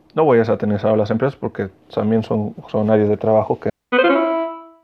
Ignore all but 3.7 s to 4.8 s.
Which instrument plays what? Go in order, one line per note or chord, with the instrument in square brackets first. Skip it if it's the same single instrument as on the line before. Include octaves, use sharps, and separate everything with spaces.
[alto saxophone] B3
C5
F4
C#4
E4